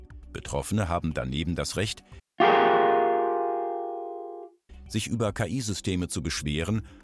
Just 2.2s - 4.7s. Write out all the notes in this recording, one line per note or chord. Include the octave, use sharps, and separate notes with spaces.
F4 G4 G#4 A#4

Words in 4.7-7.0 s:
sich über KI-Systeme zu beschweren